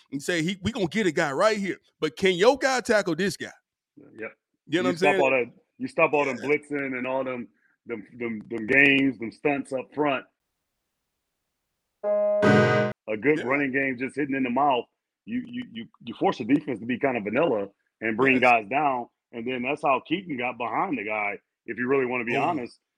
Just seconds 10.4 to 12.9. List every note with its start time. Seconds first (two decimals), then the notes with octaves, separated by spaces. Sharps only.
12.03 G#3
12.43 G#2 B2 D3 D#3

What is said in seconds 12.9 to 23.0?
A good yeah. running game just hitting in the mouth. You you you you force the defense to be kind of vanilla and bring yes. guys down. And then that's how Keyton got behind the guy. If you really want to be oh. honest,